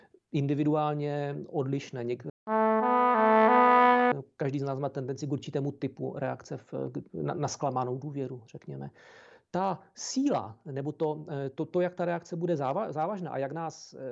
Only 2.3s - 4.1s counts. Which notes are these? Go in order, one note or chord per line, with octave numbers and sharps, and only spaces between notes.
A3
B3
A3
B3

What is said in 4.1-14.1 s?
Každý z nás má tendenci k určitému typu reakce v, na, na zklamanou důvěru, řekněme. ta síla, nebo to, to, to jak ta reakce bude závažná a jak nás